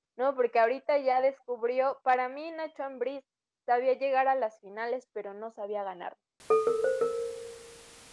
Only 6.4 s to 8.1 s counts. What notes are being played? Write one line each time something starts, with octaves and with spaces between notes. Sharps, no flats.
A4
A#4
C5
A#4